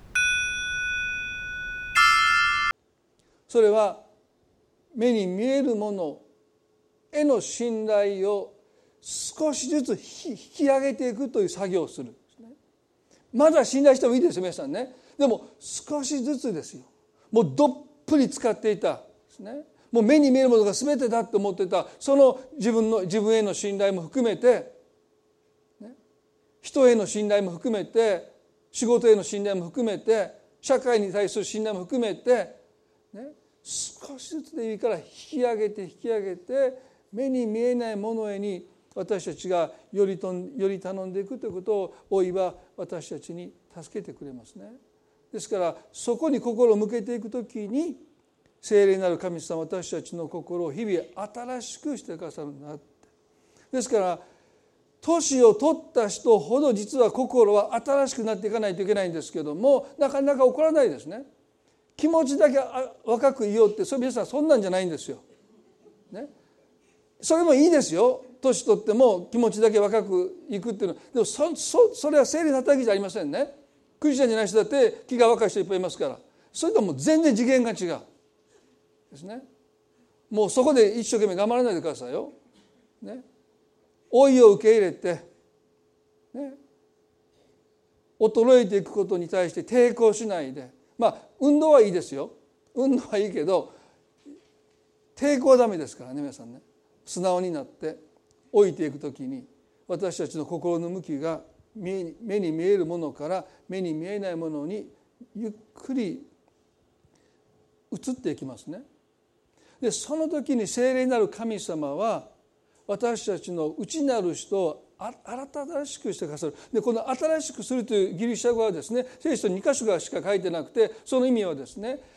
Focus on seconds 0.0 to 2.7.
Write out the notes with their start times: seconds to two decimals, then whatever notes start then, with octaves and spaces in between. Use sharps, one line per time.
0.15 F#6 D#7
1.95 D6 E6 F6 A6 C7 E7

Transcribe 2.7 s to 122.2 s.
それは目に見えるものへの信頼を少しずつ引き上げていくという作業をするんですね。まだ信頼してもいいですよ皆さんね。でも少しずつですよ。もうどっぷり使っていたですね。もう目に見えるものが全てだと思ってたその自分の自分への信頼も含めて、ね、人への信頼も含めて仕事への信頼も含めて社会に対する信頼も含めて、ね、少しずつでいいから引き上げて引き上げて目に見えないものへに私たちがよりとより頼んでいくということを老いは私たちに助けてくれますね。ですからそこに心を向けていく時に聖霊なる神様私たちの心を日々新しくしてくださるんだってですから年を取った人ほど実は心は新しくなっていかないといけないんですけどもなかなか起こらないですね気持ちだけ若くいようってそれ皆さんそんなんじゃないんですよ。ね、それもいいですよ。年取っても気持ちだけ若くいくっていうの。はでもそそそれは生理の働きじゃありませんね。クリスチャンじゃない人だって気が若い人いっぱいいますから。それとも全然次元が違う。ですね。もうそこで一生懸命頑張らないでくださいよ。ね、老いを受け入れて、ね、衰えていくことに対して抵抗しないで。まあ運動はいいですよ。運動はいいけど抵抗はダメですからね皆さんね。素直になって老いていく時に私たちの心の向きが目に見えるものから目に見えないものにゆっくり移っていきますね。でその時に聖霊なる神様は 私たちの内なる人を新しくしてくださるでこの新しくするというギリシャ語はですね聖書2箇所しか書いてなくてその意味はですね